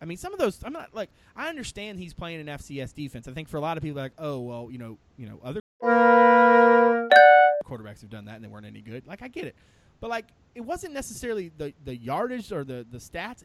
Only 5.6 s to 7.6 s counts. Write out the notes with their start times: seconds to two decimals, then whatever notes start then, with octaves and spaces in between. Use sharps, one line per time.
5.83 A#3 A#4 B4
7.12 D5 F#5 G6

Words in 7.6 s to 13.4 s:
quarterbacks have done that and they weren't any good. Like I get it, but like it wasn't necessarily the the yardage or the the stats.